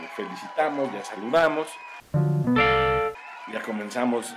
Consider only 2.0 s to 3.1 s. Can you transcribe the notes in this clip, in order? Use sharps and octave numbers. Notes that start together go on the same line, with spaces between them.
D3 F3 F#3
B2 B3
C2 A4 D5 F5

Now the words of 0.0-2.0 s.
felicitamos, ya saludamos,